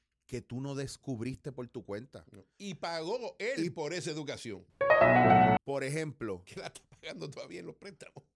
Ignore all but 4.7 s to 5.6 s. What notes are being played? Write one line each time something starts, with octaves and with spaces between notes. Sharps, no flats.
C#5
D#5
B1 E5
F#5
A2 F#3 A3
F#5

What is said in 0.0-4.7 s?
que tú no descubriste por tu cuenta. Y pagó él Y- por esa educación.